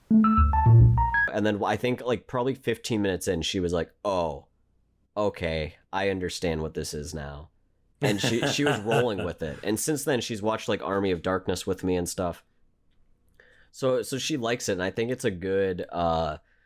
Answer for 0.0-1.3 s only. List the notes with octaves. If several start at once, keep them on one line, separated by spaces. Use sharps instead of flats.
A3
E6
D2
A5
A#2
B1
A#5
G#6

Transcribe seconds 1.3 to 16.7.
And then I think like probably 15 minutes in, she was like, "Oh, okay, I understand what this is now. And she she was rolling with it. And since then she's watched like Army of Darkness with me and stuff. So so she likes it and I think it's a good uh